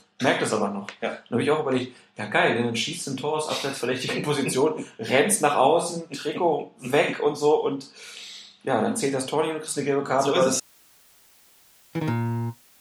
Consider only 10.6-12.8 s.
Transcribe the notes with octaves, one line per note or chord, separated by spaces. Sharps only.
E3
D#3
A#2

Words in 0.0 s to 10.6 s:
Merkt das aber noch. Ja. Dann habe ich auch überlegt, ja geil, dann schießt ein Tor aus abseitsverdächtigen Position, rennst nach außen, Trikot weg und so und ja, dann zählt das Tor nicht und kriegst eine gelbe Karte, So weil du das